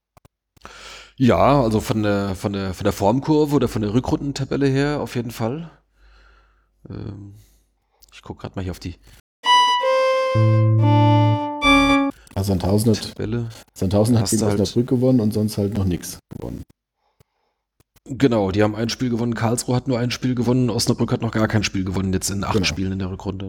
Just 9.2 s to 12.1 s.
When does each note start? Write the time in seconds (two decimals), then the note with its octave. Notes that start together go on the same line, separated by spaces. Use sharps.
9.45 B5
9.82 C5
10.35 A2
10.80 D4
11.63 D1 C#4 D6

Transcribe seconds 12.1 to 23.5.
also Sandhausen hat, Tabelle. Sandhausen hat gegen halt Osnabrück gewonnen und sonst halt noch nichts gewonnen. Genau, die haben ein Spiel gewonnen, Karlsruhe hat nur ein Spiel gewonnen, Osnabrück hat noch gar kein Spiel gewonnen, jetzt in acht genau. Spielen in der Rückrunde.